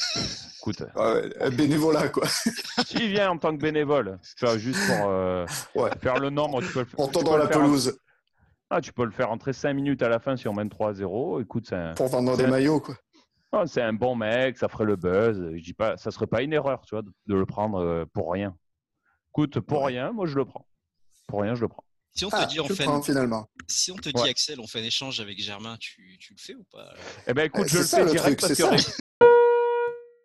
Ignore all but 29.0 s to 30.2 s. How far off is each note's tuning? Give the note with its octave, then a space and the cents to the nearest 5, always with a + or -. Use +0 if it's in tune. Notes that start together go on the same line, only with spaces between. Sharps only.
A#4 +40